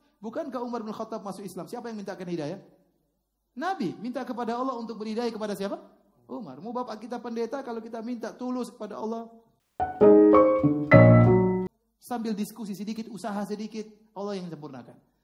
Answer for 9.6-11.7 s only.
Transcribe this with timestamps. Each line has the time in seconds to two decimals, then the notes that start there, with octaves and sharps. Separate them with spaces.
9.80 F#5
10.01 G#3 D#4
10.33 C5 C#6
10.63 D3
10.91 A#1 A#2 C#5 D#5 E6 B6
11.26 F#3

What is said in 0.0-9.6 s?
Bukankah Umar bin Khattab masuk Islam? Siapa yang mintakan hidayah? Nabi minta kepada Allah untuk berhidayah kepada siapa? Umar. Mau bapak kita pendeta kalau kita minta tulus kepada Allah